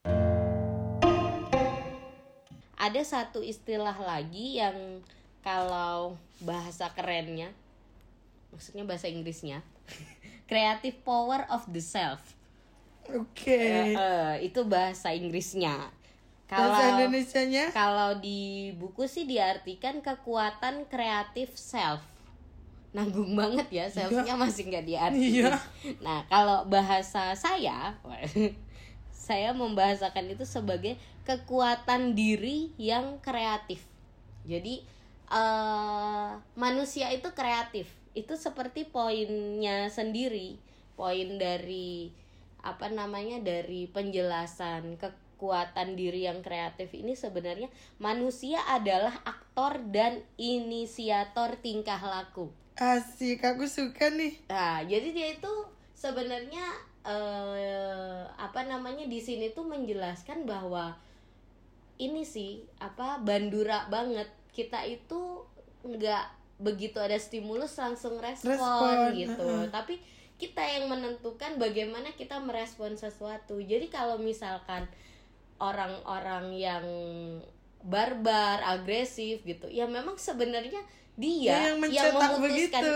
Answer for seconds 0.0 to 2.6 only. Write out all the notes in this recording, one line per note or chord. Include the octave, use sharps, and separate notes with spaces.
F2 A2
D#4 F4
C4 C#5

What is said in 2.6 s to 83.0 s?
ada satu istilah lagi yang kalau bahasa kerennya, maksudnya bahasa Inggrisnya, creative power of the self. oke. Eh, eh, itu bahasa Inggrisnya. Bahasa Indonesianya kalau di buku sih diartikan kekuatan kreatif self. Nanggung banget ya, selfnya masih nggak diartikan. Iya. Nah, kalau bahasa saya, saya membahasakan itu sebagai kekuatan diri yang kreatif. Jadi eh manusia itu kreatif. Itu seperti poinnya sendiri, poin dari apa namanya dari penjelasan kekuatan diri yang kreatif ini sebenarnya manusia adalah aktor dan inisiator tingkah laku. asik, aku suka nih. Nah, jadi dia itu sebenarnya eh apa namanya di sini tuh menjelaskan bahwa ini sih apa bandura banget kita itu nggak begitu ada stimulus langsung respon, Respon, gitu heeh. tapi kita yang menentukan bagaimana kita merespon sesuatu jadi kalau misalkan orang-orang yang barbar agresif gitu ya memang sebenarnya dia Dia yang mencetak memutuskan begitu.